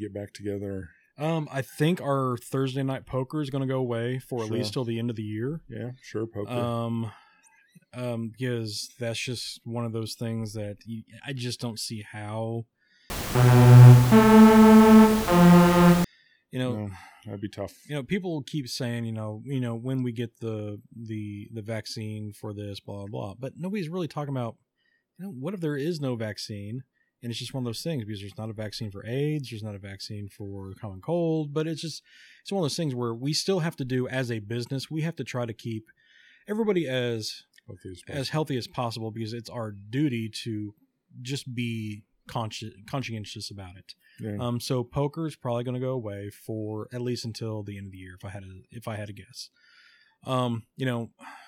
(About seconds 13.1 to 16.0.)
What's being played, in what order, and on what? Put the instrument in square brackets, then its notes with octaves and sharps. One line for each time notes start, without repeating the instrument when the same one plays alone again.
[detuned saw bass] B2
A3
F3